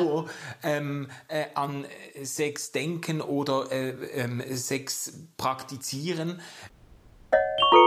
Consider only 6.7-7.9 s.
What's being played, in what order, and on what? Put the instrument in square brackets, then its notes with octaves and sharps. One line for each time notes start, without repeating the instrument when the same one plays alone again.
[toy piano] C#5 D#5 F#5
[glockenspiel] C#6 F7 G7
[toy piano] F4 A4 B4 [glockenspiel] A#5 C#7